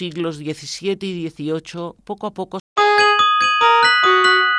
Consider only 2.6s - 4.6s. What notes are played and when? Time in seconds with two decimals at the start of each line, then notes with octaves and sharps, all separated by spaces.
2.78 G#4 D#6
2.98 G#6 D#7 F#7
3.19 D#6
3.41 G#6 D#7 F#7
3.61 A#4 D#6
3.83 F#6 B6 F#7
4.04 F#4 D#6
4.24 F#6 B6 F#7